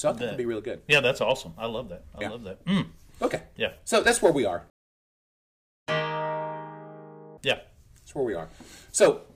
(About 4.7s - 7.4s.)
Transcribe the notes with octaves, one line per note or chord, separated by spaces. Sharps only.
D#3 G#3 A#3 G4